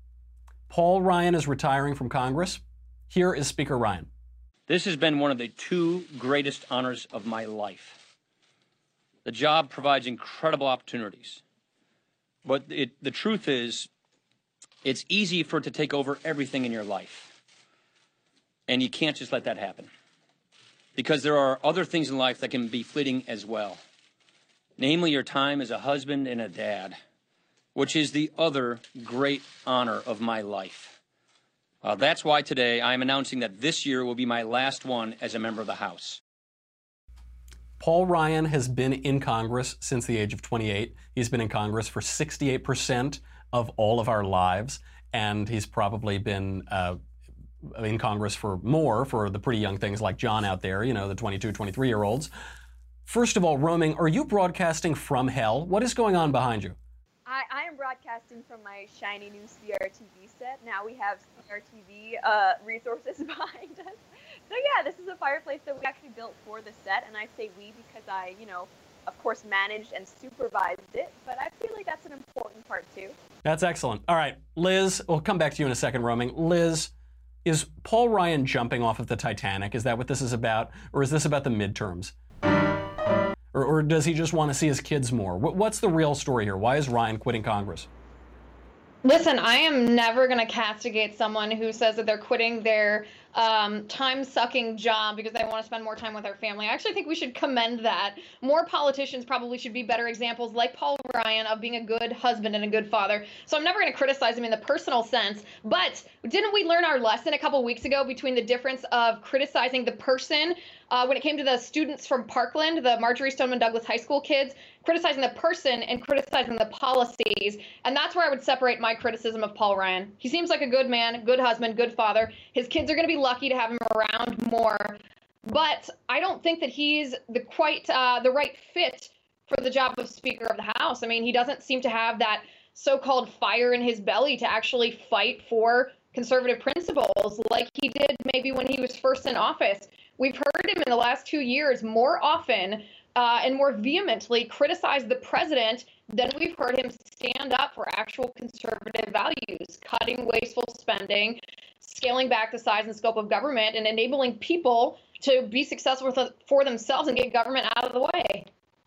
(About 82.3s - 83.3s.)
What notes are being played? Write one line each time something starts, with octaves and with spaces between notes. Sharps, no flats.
G2 D#3 G3 D5
D#5
A2 G3 D5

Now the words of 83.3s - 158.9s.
Or, or does he just want to see his kids more? What's the real story here? Why is Ryan quitting Congress? Listen, I am never going to castigate someone who says that they're quitting their um, time sucking job because they want to spend more time with their family. I actually think we should commend that. More politicians probably should be better examples, like Paul Ryan, of being a good husband and a good father. So I'm never going to criticize him in the personal sense. But didn't we learn our lesson a couple weeks ago between the difference of criticizing the person uh, when it came to the students from Parkland, the Marjory Stoneman Douglas High School kids, criticizing the person and criticizing the policies? And that's where I would separate my criticism of Paul Ryan. He seems like a good man, good husband, good father. His kids are going to be lucky to have him around more. But I don't think that he's the quite uh, the right fit for the job of Speaker of the House. I mean, he doesn't seem to have that so-called fire in his belly to actually fight for conservative principles like he did maybe when he was first in office. We've heard him in the last two years more often uh, and more vehemently criticize the president than we've heard him stand up for actual conservative values, cutting wasteful spending, scaling back the size and scope of government, and enabling people to be successful for themselves and get government out of the way.